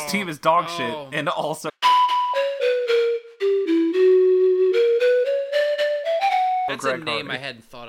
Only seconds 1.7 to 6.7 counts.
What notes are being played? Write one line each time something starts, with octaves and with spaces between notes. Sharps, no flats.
B5
B5
C#5
B4
A#4
G4
E4
F#4
A#4
B4
C#5
D5
D5
E5
G5
F#5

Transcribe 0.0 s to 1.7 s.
Oh, team is dog oh. shit, and also